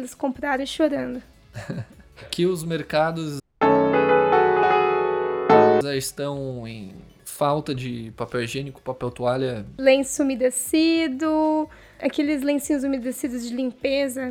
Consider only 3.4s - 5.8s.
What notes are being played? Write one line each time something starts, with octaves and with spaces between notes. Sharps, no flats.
F#2 D#3 A3 C#4 A4 C#5
G#4 B4
G#4 B4
F#4 A4
G#4
F#4
G#4
A2 G#3 D#4 F#4 A4